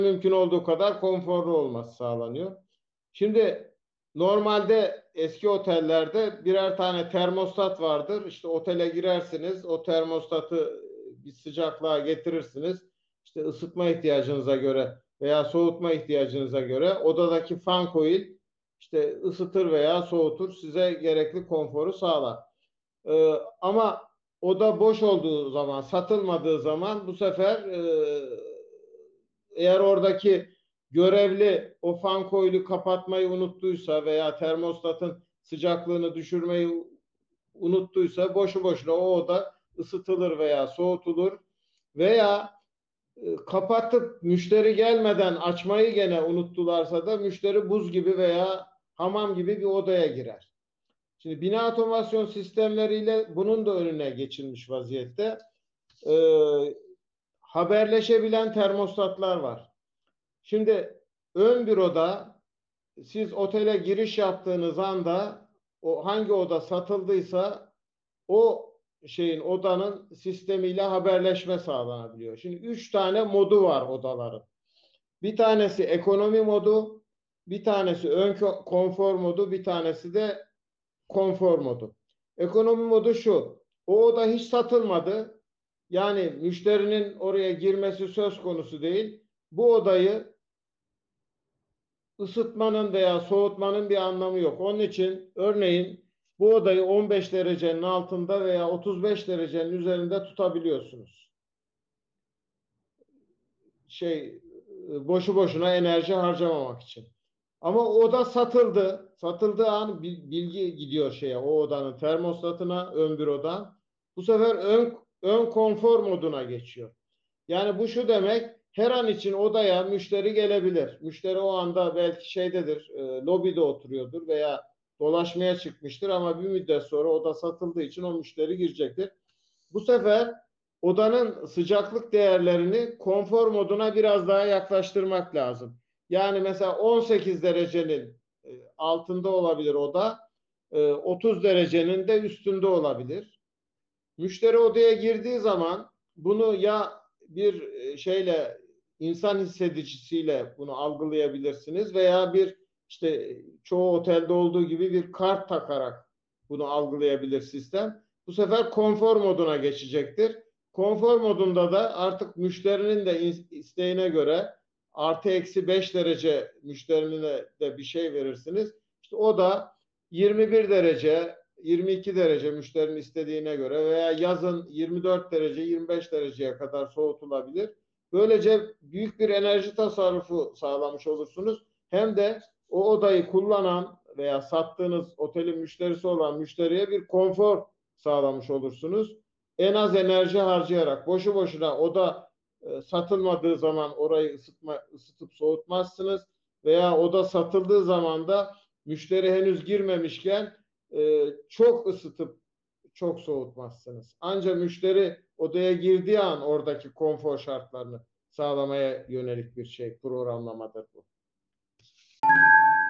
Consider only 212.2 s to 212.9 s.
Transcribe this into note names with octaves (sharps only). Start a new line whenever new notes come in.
A5
G#6
G6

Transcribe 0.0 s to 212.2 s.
mümkün olduğu kadar konforlu olması sağlanıyor. Şimdi normalde eski otellerde birer tane termostat vardır. İşte otele girersiniz, o termostatı bir sıcaklığa getirirsiniz. İşte ısıtma ihtiyacınıza göre veya soğutma ihtiyacınıza göre odadaki fan coil işte ısıtır veya soğutur size gerekli konforu sağlar. Ee, ama oda boş olduğu zaman satılmadığı zaman bu sefer e, eğer oradaki görevli o fan koyulu kapatmayı unuttuysa veya termostatın sıcaklığını düşürmeyi unuttuysa boşu boşuna o oda ısıtılır veya soğutulur veya kapatıp müşteri gelmeden açmayı gene unuttularsa da müşteri buz gibi veya hamam gibi bir odaya girer. Şimdi bina otomasyon sistemleriyle bunun da önüne geçilmiş vaziyette. Ee, haberleşebilen termostatlar var. Şimdi ön büroda siz otele giriş yaptığınız anda o hangi oda satıldıysa o şeyin odanın sistemiyle haberleşme sağlanabiliyor. Şimdi üç tane modu var odaların. Bir tanesi ekonomi modu, bir tanesi ön konfor modu, bir tanesi de konfor modu. Ekonomi modu şu. O oda hiç satılmadı. Yani müşterinin oraya girmesi söz konusu değil. Bu odayı ısıtmanın veya soğutmanın bir anlamı yok. Onun için örneğin bu odayı 15 derecenin altında veya 35 derecenin üzerinde tutabiliyorsunuz. Şey boşu boşuna enerji harcamamak için. Ama oda satıldı. Satıldığı an bilgi gidiyor şeye o odanın termostatına ön bürodan. Bu sefer ön ön konfor moduna geçiyor. Yani bu şu demek her an için odaya müşteri gelebilir. Müşteri o anda belki şeydedir, e, lobide oturuyordur veya dolaşmaya çıkmıştır ama bir müddet sonra oda satıldığı için o müşteri girecektir. Bu sefer odanın sıcaklık değerlerini konfor moduna biraz daha yaklaştırmak lazım. Yani mesela 18 derecenin e, altında olabilir oda, 30 e, derecenin de üstünde olabilir. Müşteri odaya girdiği zaman bunu ya bir e, şeyle insan hissedicisiyle bunu algılayabilirsiniz veya bir işte çoğu otelde olduğu gibi bir kart takarak bunu algılayabilir sistem. Bu sefer konfor moduna geçecektir. Konfor modunda da artık müşterinin de isteğine göre artı eksi 5 derece müşterine de bir şey verirsiniz. İşte o da 21 derece 22 derece müşterinin istediğine göre veya yazın 24 derece 25 dereceye kadar soğutulabilir. Böylece büyük bir enerji tasarrufu sağlamış olursunuz. Hem de o odayı kullanan veya sattığınız otelin müşterisi olan müşteriye bir konfor sağlamış olursunuz. En az enerji harcayarak boşu boşuna oda e, satılmadığı zaman orayı ısıtma, ısıtıp soğutmazsınız veya oda satıldığı zaman da müşteri henüz girmemişken e, çok ısıtıp çok soğutmazsınız. Ancak müşteri odaya girdiği an oradaki konfor şartlarını sağlamaya yönelik bir şey programlamadır bu.